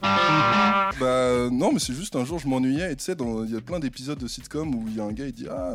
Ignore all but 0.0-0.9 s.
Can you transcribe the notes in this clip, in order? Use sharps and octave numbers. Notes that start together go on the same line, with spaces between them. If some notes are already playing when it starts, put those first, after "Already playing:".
G2 G3
F3
D#3
A#2
G#2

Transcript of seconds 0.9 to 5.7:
Bah, euh, non, mais c'est juste un jour, je m'ennuyais et tu sais, dans- il y a plein d'épisodes de sitcom où il y a un gars, il dit Ah,